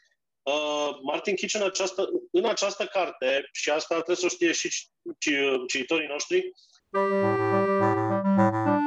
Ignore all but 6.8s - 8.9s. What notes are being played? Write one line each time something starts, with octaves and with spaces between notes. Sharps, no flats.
G3 G4
G3
A2
A2
G3
G3
A2
A2
G3
G3
A2
A2
G3 D4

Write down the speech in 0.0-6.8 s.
Uh, Martin Kitch în această, în această carte, și asta trebuie să o știe și cititorii noștri,